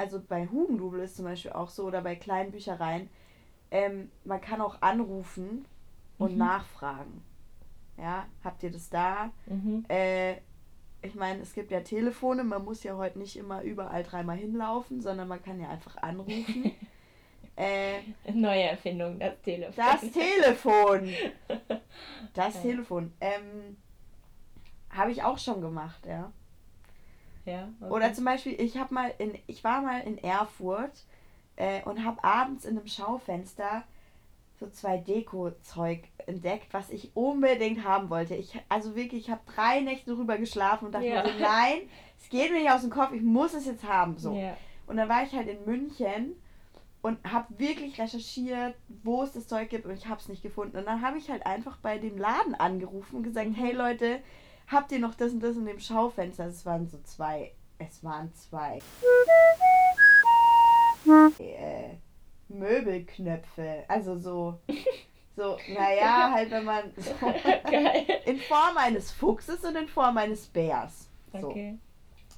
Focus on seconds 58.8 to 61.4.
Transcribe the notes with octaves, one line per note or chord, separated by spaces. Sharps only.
B4
E5
F#5
G#6
A#5
D#4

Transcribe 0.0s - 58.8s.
also bei Hugendubel ist zum Beispiel auch so oder bei kleinen Büchereien, ähm, man kann auch anrufen und Mhm. nachfragen. Ja, habt ihr das da? Mhm. Äh, ich meine, es gibt ja Telefone, man muss ja heute nicht immer überall dreimal hinlaufen, sondern man kann ja einfach anrufen. äh, Neue Erfindung, das Telefon. das Telefon! Das Ja. Telefon. Ähm, Habe ich auch schon gemacht, ja. ja, okay. Oder zum Beispiel, ich habe mal in, ich war mal in Erfurt äh, und habe abends in einem Schaufenster so zwei Deko-Zeug entdeckt, was ich unbedingt haben wollte. Ich, also wirklich, ich habe drei Nächte drüber geschlafen und dachte Ja. mir so, nein, es geht mir nicht aus dem Kopf, ich muss es jetzt haben. So. Ja. Und dann war ich halt in München und habe wirklich recherchiert, wo es das Zeug gibt und ich habe es nicht gefunden. Und dann habe ich halt einfach bei dem Laden angerufen und gesagt, hey Leute, habt ihr noch das und das in dem Schaufenster? Es waren so zwei, es waren zwei